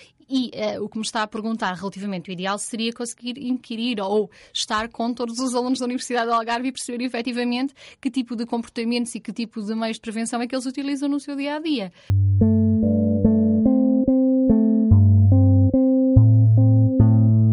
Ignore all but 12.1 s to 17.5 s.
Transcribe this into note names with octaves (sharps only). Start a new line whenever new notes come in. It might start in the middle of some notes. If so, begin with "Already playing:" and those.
Already playing: G2
A3
G2
A3
C4
C4
A3
G2
C4
C4
A2
C4
A2